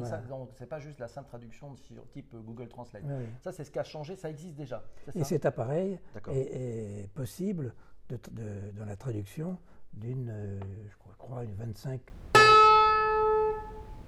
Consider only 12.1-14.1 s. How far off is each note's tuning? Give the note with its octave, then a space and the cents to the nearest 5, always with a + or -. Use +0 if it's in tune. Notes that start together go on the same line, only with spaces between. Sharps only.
A4 -30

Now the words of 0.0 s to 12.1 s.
ça, c'est pas juste la simple traduction sur type Google Translate. Ça, c'est ce qui a changé, ça existe déjà. Et cet appareil est, possible de, dans la traduction d'une, euh, je crois, une 25